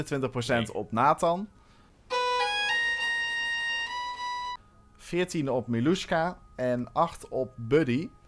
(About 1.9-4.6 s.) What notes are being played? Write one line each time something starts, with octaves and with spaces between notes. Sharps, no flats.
B4
G#5
A#5
A#5
B5
B5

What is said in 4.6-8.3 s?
14 op Milushka en 8 op Buddy.